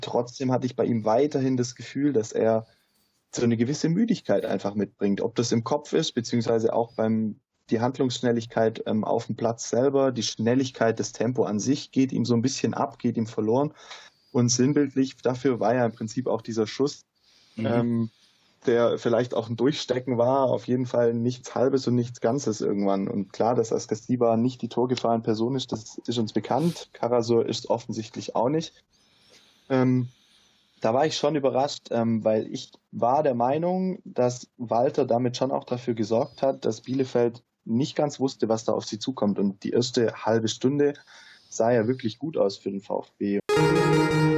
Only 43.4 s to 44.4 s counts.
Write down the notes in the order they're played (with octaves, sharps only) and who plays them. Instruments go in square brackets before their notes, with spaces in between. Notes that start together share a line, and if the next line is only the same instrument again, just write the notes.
[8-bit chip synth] G#4
[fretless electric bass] D#3 [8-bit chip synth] A#4
[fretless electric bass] F3
[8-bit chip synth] G#4
[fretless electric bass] D#3
[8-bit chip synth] A#4
[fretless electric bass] D#3 [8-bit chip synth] A#4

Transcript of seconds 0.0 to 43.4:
trotzdem hatte ich bei ihm weiterhin das Gefühl, dass er so eine gewisse Müdigkeit einfach mitbringt. Ob das im Kopf ist, beziehungsweise auch beim die Handlungsschnelligkeit ähm, auf dem Platz selber, die Schnelligkeit, das Tempo an sich geht ihm so ein bisschen ab, geht ihm verloren. Und sinnbildlich dafür war ja im Prinzip auch dieser Schuss, mhm. ähm, der vielleicht auch ein Durchstecken war, auf jeden Fall nichts Halbes und nichts Ganzes irgendwann. Und klar, dass Askasiba nicht die torgefahrene Person ist, das ist uns bekannt. Karasor ist offensichtlich auch nicht. Ähm, da war ich schon überrascht, ähm, weil ich war der Meinung, dass Walter damit schon auch dafür gesorgt hat, dass Bielefeld nicht ganz wusste, was da auf sie zukommt. Und die erste halbe Stunde sah ja wirklich gut aus für den VfB.